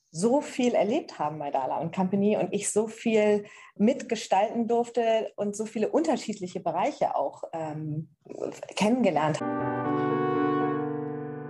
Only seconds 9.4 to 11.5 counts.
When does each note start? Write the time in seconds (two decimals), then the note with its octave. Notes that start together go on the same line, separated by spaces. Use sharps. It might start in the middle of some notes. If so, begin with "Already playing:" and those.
Already playing: B2 A#3 D4 G4
9.60 B2
9.84 D3 F#4
10.10 A#3
10.35 D3
10.61 A#3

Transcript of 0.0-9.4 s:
so viel erlebt haben bei Dala und Company und ich so viel mitgestalten durfte und so viele unterschiedliche Bereiche auch ähm, kennengelernt